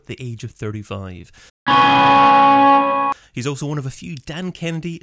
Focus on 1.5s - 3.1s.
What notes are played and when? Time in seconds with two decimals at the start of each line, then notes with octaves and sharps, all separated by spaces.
1.68 C#4 B4 B5 C#6 D#7